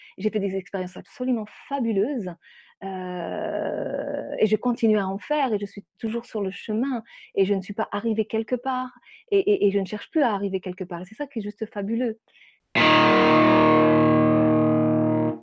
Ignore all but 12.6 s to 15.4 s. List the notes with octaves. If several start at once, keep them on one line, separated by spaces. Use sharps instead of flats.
A#2 D#3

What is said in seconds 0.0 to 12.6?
J'ai fait des expériences absolument fabuleuses euh, et je continue à en faire et je suis toujours sur le chemin et je ne suis pas arrivée quelque part et, je ne cherche plus à arriver quelque part. C'est ça qui est juste fabuleux.